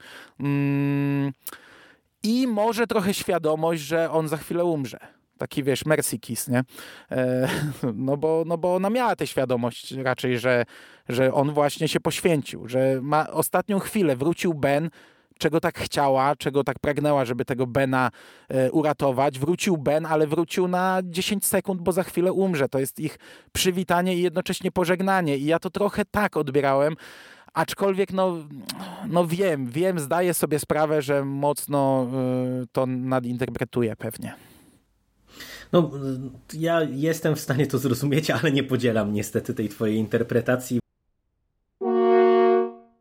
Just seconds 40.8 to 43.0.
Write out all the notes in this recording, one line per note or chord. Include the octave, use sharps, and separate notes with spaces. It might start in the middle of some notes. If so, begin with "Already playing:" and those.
A#3 F#4